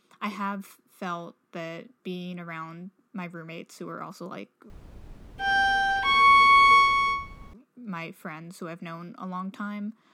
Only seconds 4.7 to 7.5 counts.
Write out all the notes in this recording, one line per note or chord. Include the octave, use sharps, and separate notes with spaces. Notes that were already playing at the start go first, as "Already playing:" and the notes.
G5
C#6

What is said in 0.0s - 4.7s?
I have felt that being around my roommates who are also like